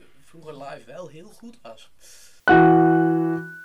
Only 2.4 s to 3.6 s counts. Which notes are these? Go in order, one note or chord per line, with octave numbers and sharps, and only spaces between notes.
E3 F#4 F#6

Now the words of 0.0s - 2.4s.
vroeger live wel heel goed was.